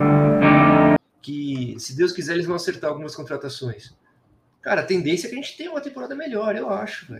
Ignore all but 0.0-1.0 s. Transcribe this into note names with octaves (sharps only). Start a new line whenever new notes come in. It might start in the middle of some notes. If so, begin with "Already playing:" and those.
Already playing: D2 D3 G3
F2 D3 A3 D#4 G4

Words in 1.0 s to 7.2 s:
que se Deus quiser eles vão acertar algumas contratações. Cara, a tendência é que a gente tenha uma temporada melhor, eu acho.